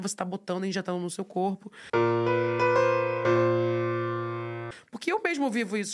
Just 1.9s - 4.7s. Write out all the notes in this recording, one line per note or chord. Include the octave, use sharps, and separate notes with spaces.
A#2 A#4
B4
B4
C5
A#2 C5
C5